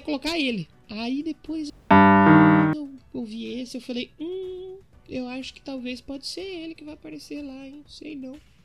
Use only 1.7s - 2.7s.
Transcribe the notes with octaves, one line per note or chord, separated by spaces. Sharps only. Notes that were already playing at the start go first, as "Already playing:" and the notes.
G2
D#3